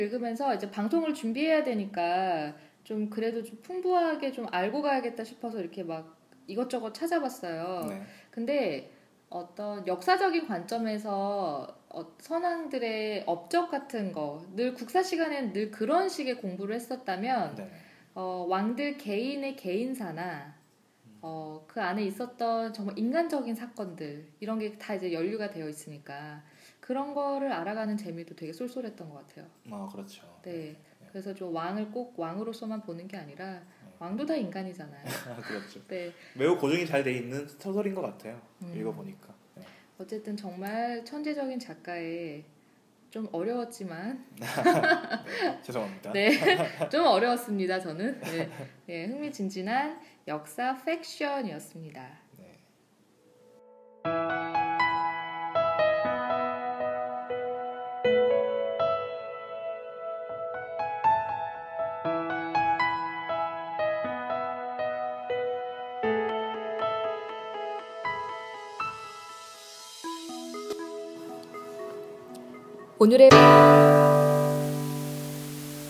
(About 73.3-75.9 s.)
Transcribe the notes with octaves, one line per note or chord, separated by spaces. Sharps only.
D3 B3 G4 E5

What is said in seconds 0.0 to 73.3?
읽으면서 이제 방송을 준비해야 되니까 좀 그래도 좀 풍부하게 좀 알고 가야겠다 싶어서 이렇게 막 이것저것 찾아봤어요. 네. 근데 어떤 역사적인 관점에서 어, 선왕들의 업적 같은 거, 늘 국사 시간에는 늘 그런 식의 공부를 했었다면 네. 어, 왕들 개인의 개인사나 어, 그 안에 있었던 정말 인간적인 사건들 이런 게다 이제 연류가 되어 있으니까 그런 거를 알아가는 재미도 되게 쏠쏠했던 것 같아요. 아 그렇죠. 네. 그래서 좀 왕을 꼭 왕으로서만 보는 게 아니라 왕도 다 인간이잖아요. 그렇죠. 네. 매우 고증이 잘돼 있는 소설인 것 같아요. 음. 읽어보니까. 네. 어쨌든 정말 천재적인 작가의 좀 어려웠지만 죄송합니다. 네. 좀 어려웠습니다. 저는 네. 네, 흥미진진한 역사 팩션이었습니다. 네. 오늘의